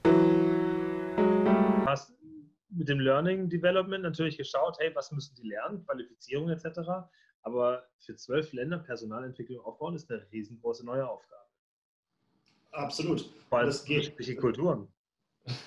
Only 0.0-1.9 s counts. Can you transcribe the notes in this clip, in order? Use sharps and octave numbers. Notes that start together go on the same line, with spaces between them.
E3 F#3
F#3 G#3
G3 A3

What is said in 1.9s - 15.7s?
hast mit dem Learning Development natürlich geschaut, hey, was müssen die lernen, Qualifizierung etc. Aber für zwölf Länder Personalentwicklung aufbauen ist eine riesengroße neue Aufgabe. Absolut. Weil es geht. Kulturen.